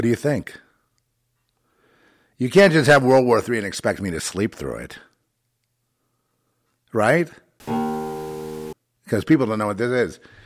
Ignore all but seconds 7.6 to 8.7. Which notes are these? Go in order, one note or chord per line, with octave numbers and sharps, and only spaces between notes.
D#2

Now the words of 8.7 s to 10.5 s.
Because people don't know what this is.